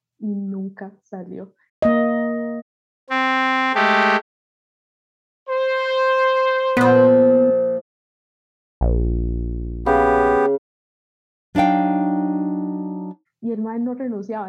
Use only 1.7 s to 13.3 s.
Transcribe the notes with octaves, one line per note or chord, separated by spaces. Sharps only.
A#3 D#5
C4
G#3 A3 G4
C5
A#2 F3 B3
A#1
C#3 B3 G4
F#3 D4 D#4 F5 G5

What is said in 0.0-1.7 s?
y nunca salió